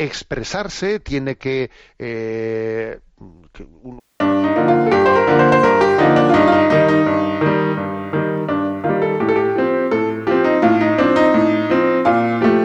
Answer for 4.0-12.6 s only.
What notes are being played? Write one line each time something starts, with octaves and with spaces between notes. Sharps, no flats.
G2 D4
D#4
D3 F3 A#3
F4
A4
G2 G4
C5
A#4
D3 F3 A#3
C5
C5
G2 A#4
G4
D3 F3 A#3 D#4
D4
F4
G2 D#4
F4
D#4
D#3 G3 D#4
D#4
G2
D#3 G3
G2
D#3 G3
G2 D4
D#3 F4
G3
A4
A2 G4
A4
G4
F3 C4
A2 A4
F3 C4 G4
D#4
A2 F4
D#4
F3 C4 D4
D#4
A2
F3 C4
A#2 F4
F3 A3 G4